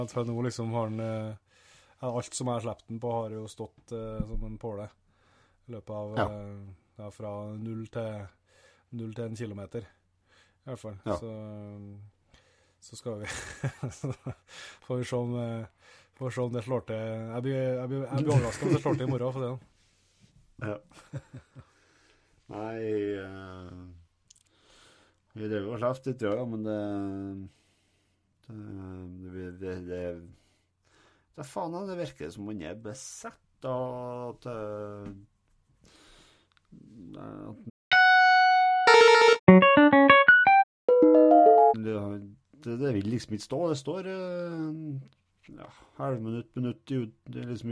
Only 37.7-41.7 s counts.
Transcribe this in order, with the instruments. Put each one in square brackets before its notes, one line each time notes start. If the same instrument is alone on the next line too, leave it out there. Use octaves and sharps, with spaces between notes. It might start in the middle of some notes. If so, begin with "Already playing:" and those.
[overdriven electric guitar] F#5
[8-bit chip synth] A4 A#4
[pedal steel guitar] F#3
C#5
D4
C#4
C#5
F#6
G5
[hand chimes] B4
D#4
D#5
F5
A4
G#5